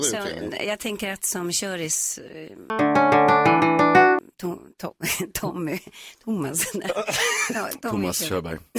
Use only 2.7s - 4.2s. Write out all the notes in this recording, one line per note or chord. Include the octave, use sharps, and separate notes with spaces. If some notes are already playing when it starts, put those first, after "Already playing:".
Already playing: A3
D3
C#4
D3
D4
E3
E3
D4
F#4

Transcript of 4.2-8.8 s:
Tom, Tom, Tommy, Thomas, nej. ja, Tommy Thomas kör- Körberg.